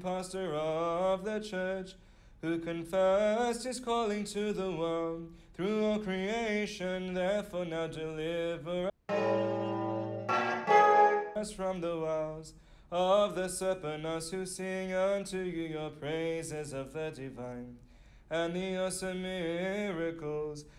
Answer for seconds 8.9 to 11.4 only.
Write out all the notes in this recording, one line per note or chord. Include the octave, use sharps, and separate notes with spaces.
A2 G3
A2
F#2 E3 G#3 G#4 G#5